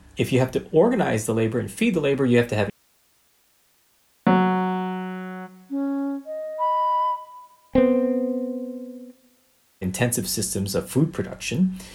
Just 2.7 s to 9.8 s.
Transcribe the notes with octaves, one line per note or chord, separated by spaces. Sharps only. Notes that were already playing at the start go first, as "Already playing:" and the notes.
F#3
C#4
D#5
B5
B3 C4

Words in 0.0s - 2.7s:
If you have to organize the labor and feed the labor, you have to have